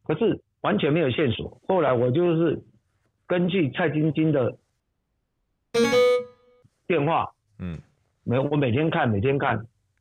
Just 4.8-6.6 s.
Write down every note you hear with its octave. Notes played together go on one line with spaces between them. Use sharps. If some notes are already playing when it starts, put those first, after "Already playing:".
A#3
C#4
B3